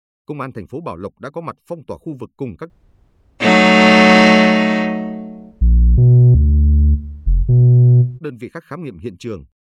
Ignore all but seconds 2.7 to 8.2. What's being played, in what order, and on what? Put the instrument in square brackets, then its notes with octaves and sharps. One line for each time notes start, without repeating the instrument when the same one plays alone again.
[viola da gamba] F#3 A3 D#4
[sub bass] A#1
B2
D2
F1
B2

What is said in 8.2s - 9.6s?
đơn vị khác khám nghiệm hiện trường,